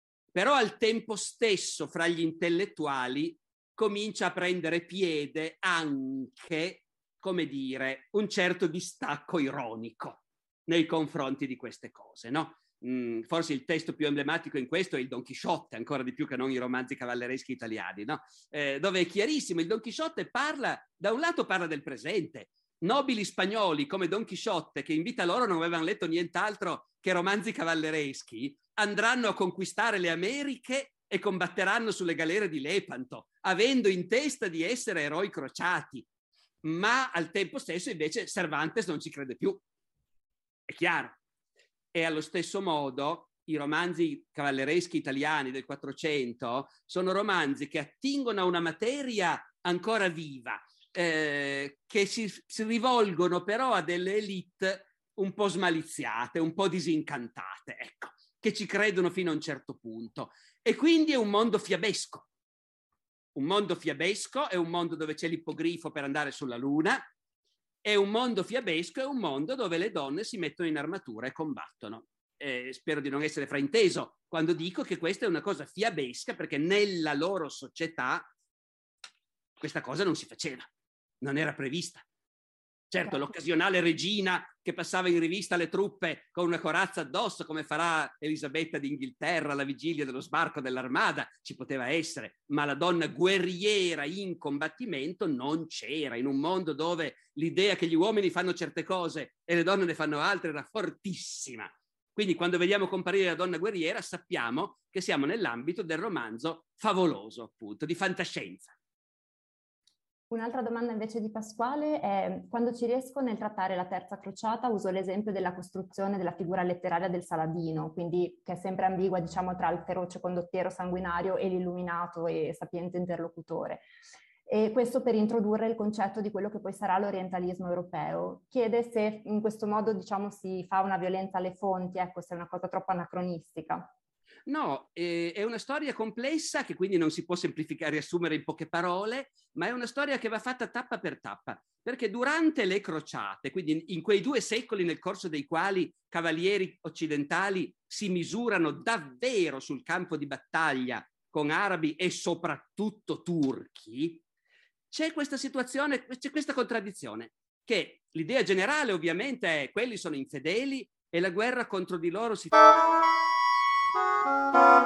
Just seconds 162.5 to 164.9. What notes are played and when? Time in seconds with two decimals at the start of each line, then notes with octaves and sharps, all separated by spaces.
162.53 D#4 A4 E5 D6
162.75 E4
163.02 B5 C#6
163.95 F#4 G#4
164.25 C#4
164.53 B3 C#4 F4